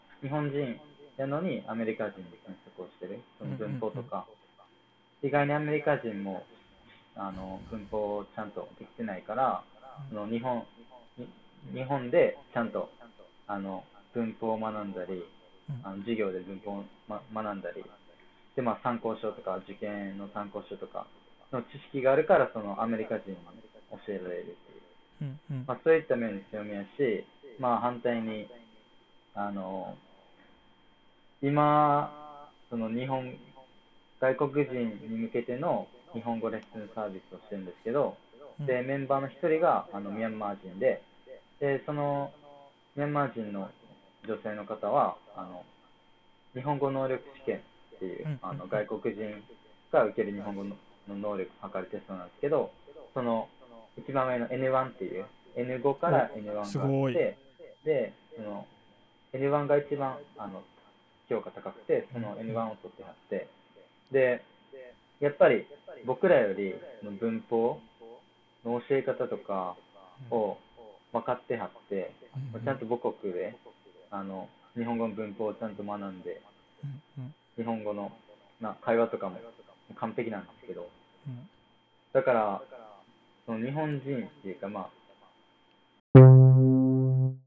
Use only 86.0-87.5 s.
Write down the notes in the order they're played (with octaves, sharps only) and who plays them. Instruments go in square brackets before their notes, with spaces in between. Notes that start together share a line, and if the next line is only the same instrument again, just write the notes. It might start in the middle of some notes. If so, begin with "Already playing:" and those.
[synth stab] C3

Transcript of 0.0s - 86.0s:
日本人やのにアメリカ人で添削をしてる、その文法とか、意外にアメリカ人も、あの、文法をちゃんとできてないから、その日本、に日本でちゃんと、あの、文法を学んだり、うん。あの授業で文法を、ま、学んだり、で、まあ、参考書とか、受験の参考書とかの知識があるから、そのアメリカ人に教えられるっていう。うんうん。まあ、そういった面の強みやし、まあ、反対に、あの、今、その日本、外国人に向けての日本語レッスンサービスをしてるんですけど、で、メンバーの一人が、あの、ミャンマー人で、で、その、ミャンマー人の女性の方は、あの、日本語能力試験っていう、うん。あの、外国人が受ける日本語の能力を測るテストなんですけど、その、一番上の N1 っていう、N5 から N1 があって、で、その、N1 が一番、あの、評価高くて、その N1 を取ってはって、で、やっぱり僕らより文法の教え方とかを分かってはって、うん。ちゃんと母国で、あの、日本語の文法をちゃんと学んで、日本語の、まあ、会話とかも完璧なんですけど、うん。だから、その日本人っていうか、まあ、